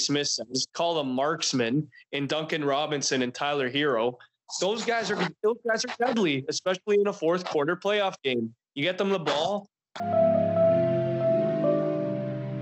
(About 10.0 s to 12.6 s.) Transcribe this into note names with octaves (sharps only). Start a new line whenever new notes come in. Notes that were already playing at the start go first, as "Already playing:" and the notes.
Already playing: G#2 F3 G#3 B3 F5
E5
D#5
C3 F3 A3 C4 F4 E5
D#3 G#3 C4 D#4 F#4 E5
D5
C3 D#3 G3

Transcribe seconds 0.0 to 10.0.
Smith says, call them marksmen in Duncan Robinson and Tyler Herro those guys are those guys are deadly, especially in a fourth quarter playoff game. You get them the ball,